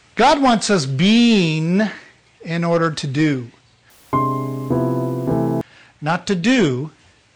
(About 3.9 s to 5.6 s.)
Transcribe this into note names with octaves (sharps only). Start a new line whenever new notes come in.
C3 G#3 D4 C6
C3 F3 B3 E4
C3 E3 A3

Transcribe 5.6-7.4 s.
not to do